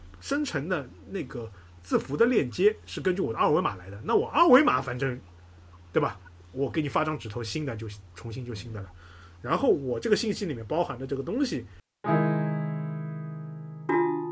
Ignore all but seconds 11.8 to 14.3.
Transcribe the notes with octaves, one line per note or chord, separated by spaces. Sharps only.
C3 D#3 G#3 D#4 E4
D4 F4 F#4 A5 D#6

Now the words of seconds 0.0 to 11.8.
生成的那个字符的链接是根据我的二维码来的，那我二维码反正，对吧？我给你发张纸头，新的就重新就新的了。然后我这个信息里面包含的这个东西